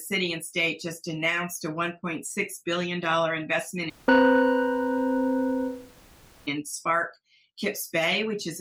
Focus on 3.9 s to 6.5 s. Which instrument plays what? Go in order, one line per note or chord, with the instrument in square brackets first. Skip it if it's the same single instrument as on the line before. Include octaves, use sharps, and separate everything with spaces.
[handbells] C4 B4 C5 A#5 F#6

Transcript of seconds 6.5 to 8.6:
in Spark Kips Bay, which is